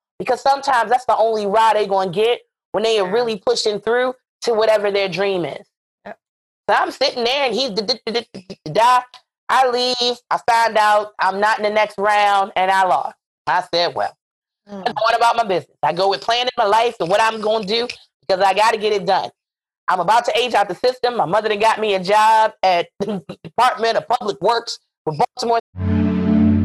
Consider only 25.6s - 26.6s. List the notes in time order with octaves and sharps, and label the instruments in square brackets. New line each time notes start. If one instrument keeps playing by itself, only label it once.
[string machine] F#2 D3 A3